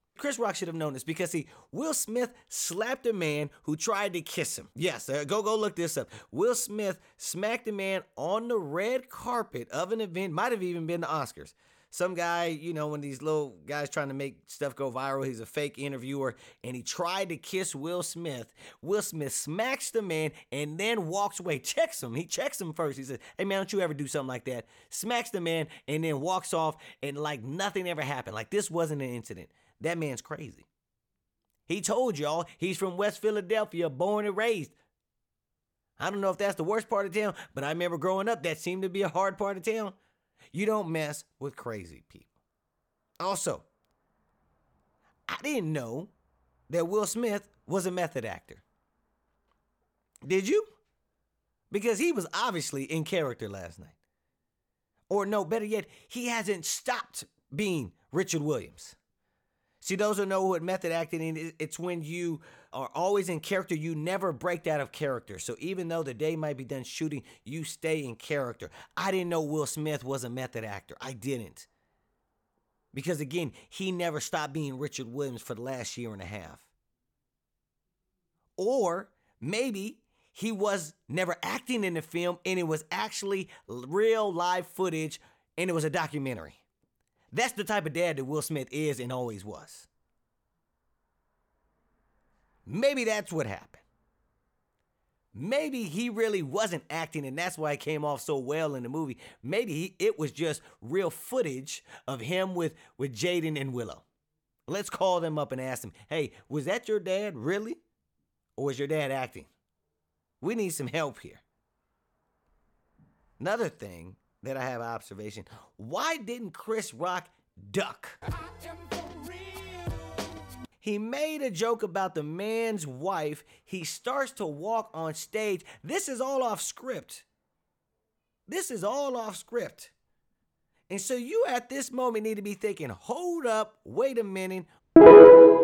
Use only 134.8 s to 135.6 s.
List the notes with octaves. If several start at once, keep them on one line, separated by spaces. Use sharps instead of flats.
E4
G#4
B4